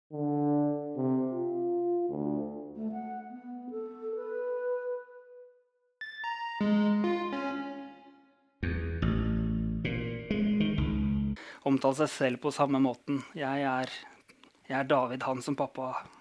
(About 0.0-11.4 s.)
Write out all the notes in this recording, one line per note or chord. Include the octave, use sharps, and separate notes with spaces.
D3
C3
F4
D2
A3
F#5
B3
A4
B4
A6
A#5
G#3
F4
C#4
E2
A1
A#2
G#3
D#3
C#2